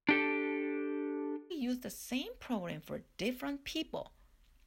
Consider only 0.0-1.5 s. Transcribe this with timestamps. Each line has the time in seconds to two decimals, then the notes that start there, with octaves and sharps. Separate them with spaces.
0.09 D4 G4 A4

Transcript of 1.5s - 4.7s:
use the same program for different people?